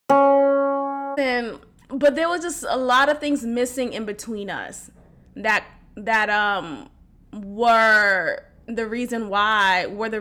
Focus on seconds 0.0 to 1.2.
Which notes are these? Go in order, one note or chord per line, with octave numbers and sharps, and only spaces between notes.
C#4